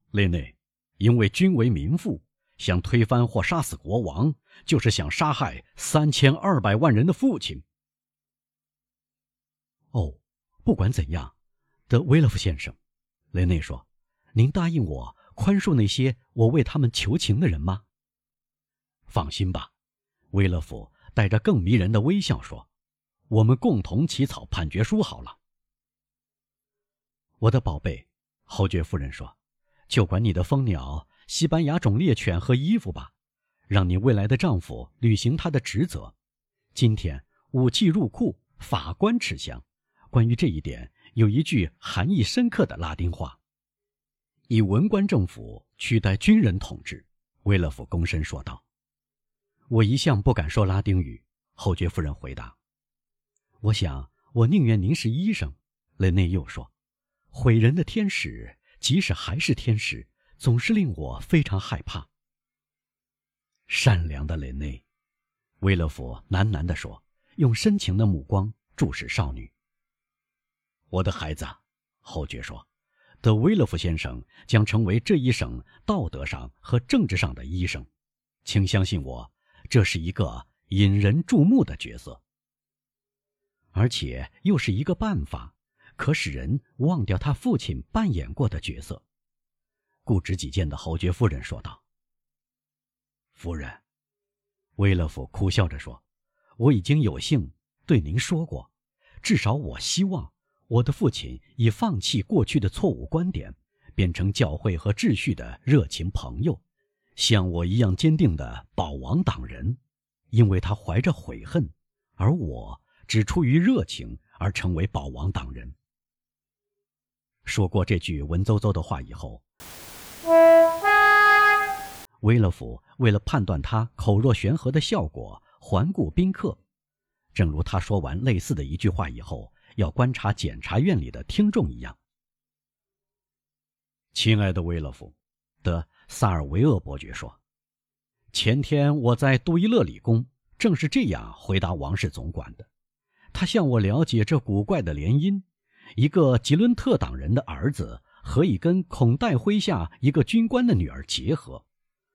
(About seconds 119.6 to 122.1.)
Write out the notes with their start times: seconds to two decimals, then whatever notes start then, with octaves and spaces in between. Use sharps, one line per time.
120.26 E4
120.84 G#4 G5